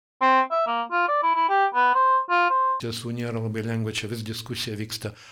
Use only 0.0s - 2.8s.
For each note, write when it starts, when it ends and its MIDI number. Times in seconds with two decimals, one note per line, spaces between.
0.21 0.40 60
0.51 0.65 76
0.67 0.82 58
0.91 1.06 65
1.08 1.18 74
1.23 1.31 64
1.36 1.44 64
1.49 1.65 67
1.75 1.92 59
1.95 2.19 72
2.30 2.49 65
2.50 2.75 72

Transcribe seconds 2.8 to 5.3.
tiesų nėra labai lengva, čia vis diskusija vyksta,